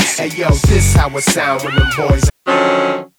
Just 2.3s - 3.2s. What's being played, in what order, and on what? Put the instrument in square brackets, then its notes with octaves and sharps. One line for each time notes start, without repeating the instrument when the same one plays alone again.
[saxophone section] D3 D#3 F3 F#3 C#4